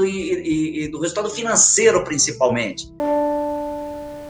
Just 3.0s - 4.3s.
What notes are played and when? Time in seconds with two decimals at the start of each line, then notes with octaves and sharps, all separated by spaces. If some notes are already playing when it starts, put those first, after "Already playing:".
Already playing: D4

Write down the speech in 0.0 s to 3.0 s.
e, e, e do resultado financeiro, principalmente.